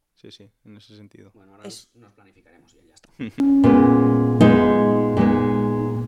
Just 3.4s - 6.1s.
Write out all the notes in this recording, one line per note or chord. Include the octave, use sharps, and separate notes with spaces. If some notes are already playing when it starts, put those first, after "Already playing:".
Already playing: C#4
A#2 G#3 B3
A#2 G#3 B3 D#4
A#2 G#3 B3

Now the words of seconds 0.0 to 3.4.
Sí, sí, en ese sentido. Bueno, ahora Es- nos, planificaremos bien, ya está.